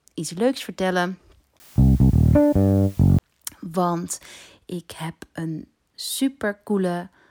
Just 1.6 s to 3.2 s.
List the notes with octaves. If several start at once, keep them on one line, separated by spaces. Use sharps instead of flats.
C2
C2
D#1
D4
G2
F#1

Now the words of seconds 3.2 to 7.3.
Want ik heb een super coole